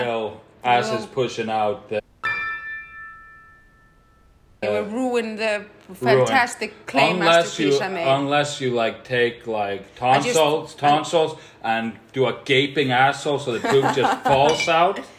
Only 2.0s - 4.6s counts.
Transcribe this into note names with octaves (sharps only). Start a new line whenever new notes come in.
E6 A6 D7